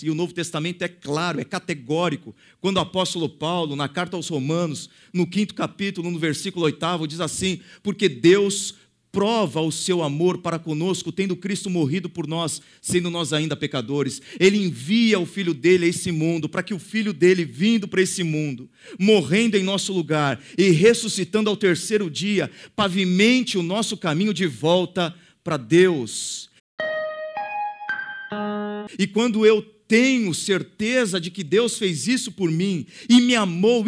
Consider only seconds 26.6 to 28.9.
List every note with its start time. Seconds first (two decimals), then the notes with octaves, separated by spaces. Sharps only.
26.80 D#5
27.37 G#5
27.89 G6
28.32 G#3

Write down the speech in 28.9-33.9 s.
E quando eu tenho certeza de que Deus fez isso por mim e me amou,